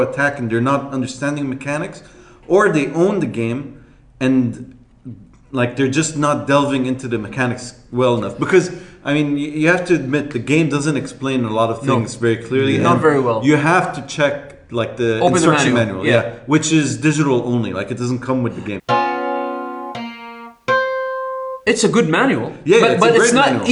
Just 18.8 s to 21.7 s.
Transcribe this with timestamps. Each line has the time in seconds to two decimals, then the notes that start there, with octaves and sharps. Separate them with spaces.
18.89 B3 C#4 F4
19.95 A#3
20.68 C5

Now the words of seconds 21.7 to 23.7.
It's a good manual. Yeah, but, it's a but it's not manual.